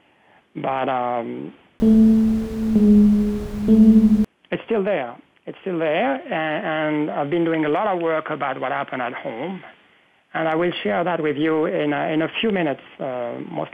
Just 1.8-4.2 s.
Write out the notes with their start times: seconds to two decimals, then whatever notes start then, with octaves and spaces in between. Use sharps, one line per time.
1.82 A3
2.76 G#3
3.68 A3